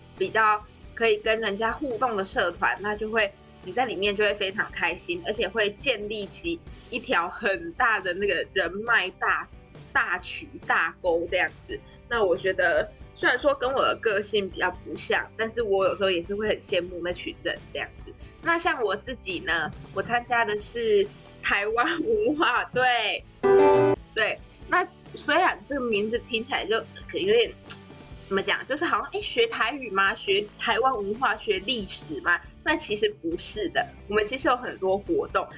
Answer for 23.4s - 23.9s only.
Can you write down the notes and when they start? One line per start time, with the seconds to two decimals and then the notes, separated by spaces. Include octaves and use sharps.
23.43 B3 G4
23.59 D4
23.73 B2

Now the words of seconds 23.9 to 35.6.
对。那虽然这个名字听起来就可有点怎么讲，就是好像哎学台语吗？学台湾文化、学历史吗？那其实不是的。我们其实有很多活动。